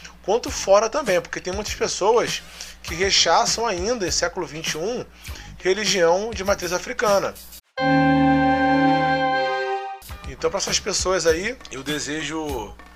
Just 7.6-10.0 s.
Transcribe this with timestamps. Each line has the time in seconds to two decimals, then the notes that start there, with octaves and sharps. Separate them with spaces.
7.78 D#2 C#4 C5 G5 A5
9.31 G4 A#5 D#6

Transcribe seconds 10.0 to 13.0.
Então, para essas pessoas aí, eu desejo.